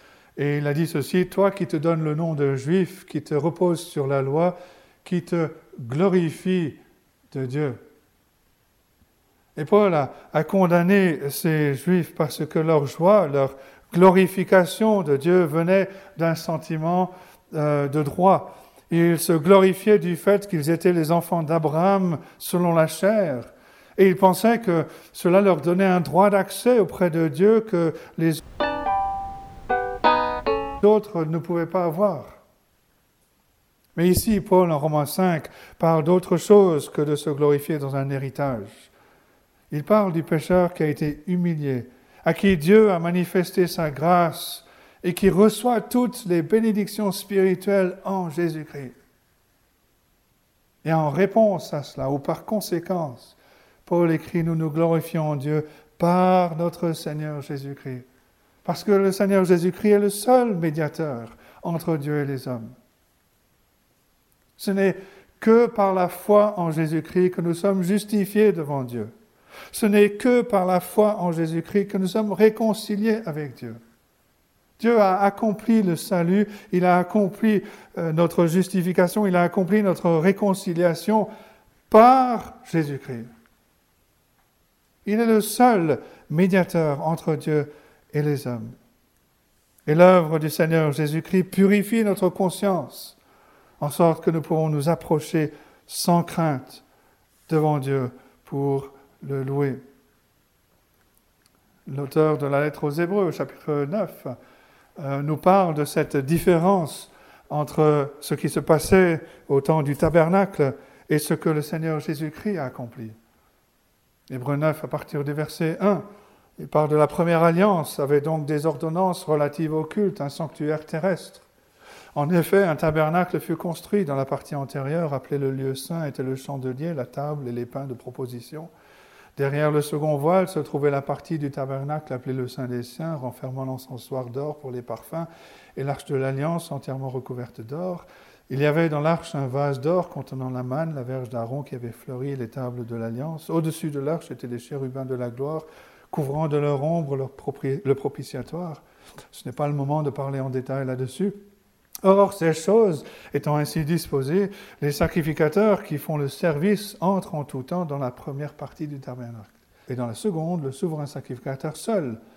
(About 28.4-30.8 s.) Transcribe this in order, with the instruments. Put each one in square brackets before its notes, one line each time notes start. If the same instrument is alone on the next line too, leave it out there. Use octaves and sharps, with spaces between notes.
[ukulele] C#4 D#4 B4 [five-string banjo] D5 A5
[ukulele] G5 B5
G4 B4 F#5
[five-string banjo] B3 D#4 G#5 [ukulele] B4
[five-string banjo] C#4 [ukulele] A4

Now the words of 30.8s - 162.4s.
autres ne pouvaient pas avoir. Mais ici, Paul, en Romains 5, parle d'autre chose que de se glorifier dans un héritage. Il parle du pécheur qui a été humilié, à qui Dieu a manifesté sa grâce et qui reçoit toutes les bénédictions spirituelles en Jésus-Christ. Et en réponse à cela, ou par conséquence, Paul écrit, nous nous glorifions en Dieu par notre Seigneur Jésus-Christ. Parce que le Seigneur Jésus-Christ est le seul médiateur entre Dieu et les hommes. Ce n'est que par la foi en Jésus-Christ que nous sommes justifiés devant Dieu. Ce n'est que par la foi en Jésus-Christ que nous sommes réconciliés avec Dieu. Dieu a accompli le salut, il a accompli euh, notre justification, il a accompli notre réconciliation par Jésus-Christ. Il est le seul médiateur entre Dieu et les hommes. Et l'œuvre du Seigneur Jésus-Christ purifie notre conscience, en sorte que nous pourrons nous approcher sans crainte devant Dieu pour le louer. L'auteur de la lettre aux Hébreux, chapitre 9, euh, nous parle de cette différence entre ce qui se passait au temps du tabernacle et ce que le Seigneur Jésus-Christ a accompli. Hébreux 9, à partir du verset 1, il parle de la première alliance, avec donc des ordonnances relatives au culte, un sanctuaire terrestre. En effet, un tabernacle fut construit dans la partie antérieure, appelé le lieu saint, était le chandelier, la table et les pains de proposition. Derrière le second voile se trouvait la partie du tabernacle appelée le Saint des Saints, renfermant l'encensoir d'or pour les parfums, et l'arche de l'Alliance entièrement recouverte d'or. Il y avait dans l'arche un vase d'or contenant la manne, la verge d'Aaron qui avait fleuri les tables de l'Alliance. Au-dessus de l'arche étaient les chérubins de la gloire, couvrant de leur ombre le propitiatoire. Ce n'est pas le moment de parler en détail là-dessus. Or, ces choses étant ainsi disposées, les sacrificateurs qui font le service entrent en tout temps dans la première partie du tabernacle. Et dans la seconde, le souverain sacrificateur seul